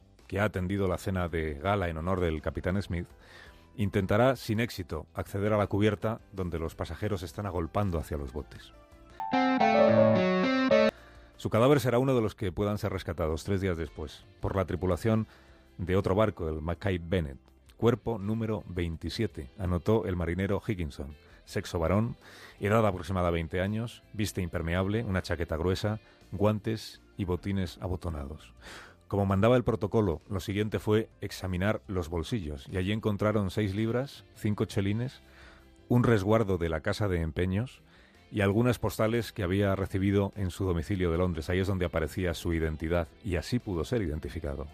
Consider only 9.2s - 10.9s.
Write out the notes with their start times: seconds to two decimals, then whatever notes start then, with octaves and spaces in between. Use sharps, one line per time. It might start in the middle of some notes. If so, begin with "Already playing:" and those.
Already playing: G5 A5
9.33 C4 F#5 G#5
9.60 A3 F5 G5
9.74 D5
9.78 C#5 D#5
9.89 A2
9.97 C#5 D#5
10.15 F#3
10.44 C4
10.71 A3 C#5 D#5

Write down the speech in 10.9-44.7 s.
Su cadáver será uno de los que puedan ser rescatados tres días después por la tripulación de otro barco, el Mackay Bennett. Cuerpo número 27, anotó el marinero Higginson. Sexo varón, edad aproximada a 20 años, viste impermeable, una chaqueta gruesa, guantes y botines abotonados. Como mandaba el protocolo, lo siguiente fue examinar los bolsillos y allí encontraron seis libras, cinco chelines, un resguardo de la casa de empeños y algunas postales que había recibido en su domicilio de Londres. Ahí es donde aparecía su identidad y así pudo ser identificado.